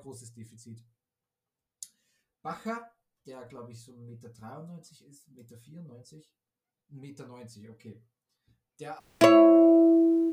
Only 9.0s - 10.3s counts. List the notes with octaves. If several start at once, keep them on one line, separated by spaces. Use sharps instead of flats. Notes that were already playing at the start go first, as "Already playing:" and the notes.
E4 C#5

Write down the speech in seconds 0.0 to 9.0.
großes Defizit. Bacher, der glaube ich so 1,93 Meter ist, 1,94 Meter, 1,90 Meter, okay. Der